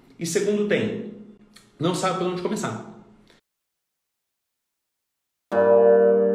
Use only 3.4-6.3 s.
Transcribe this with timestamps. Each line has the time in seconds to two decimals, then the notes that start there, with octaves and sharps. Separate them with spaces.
5.52 G2 A#2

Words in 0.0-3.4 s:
e segundo tem não sabe por onde começar.